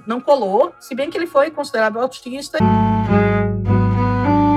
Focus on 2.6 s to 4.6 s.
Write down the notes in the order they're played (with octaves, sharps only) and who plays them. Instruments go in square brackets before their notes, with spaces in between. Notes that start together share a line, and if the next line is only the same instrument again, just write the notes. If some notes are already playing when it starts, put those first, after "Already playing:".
Already playing: [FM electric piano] G#1 G#2 F#3 [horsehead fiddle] A3
[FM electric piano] G#1 G#2 F#3 [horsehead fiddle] G#3
[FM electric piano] G#1 G#2 F#3 [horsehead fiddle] B3
[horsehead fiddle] B3
[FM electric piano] G#1 G#2 F#3 [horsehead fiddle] D4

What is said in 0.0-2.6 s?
não colou, se bem que ele foi considerado autista